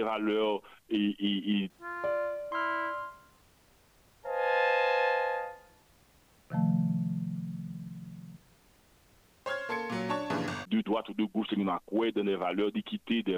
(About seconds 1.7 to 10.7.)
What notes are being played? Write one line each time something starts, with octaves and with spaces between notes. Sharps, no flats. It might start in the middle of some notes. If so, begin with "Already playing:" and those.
F4
D5
E4 C6 F6
B4 C5 D#5 F5 G#5 A5
C3 D#3 F3 A3
C5 C#5 C6 F6 G#6
A#3 A4 C6 G#6 C#7
A#2 F#3
D4 C#5 A5 C#6
G2 A#2 C#3 E3 F3 G3
G1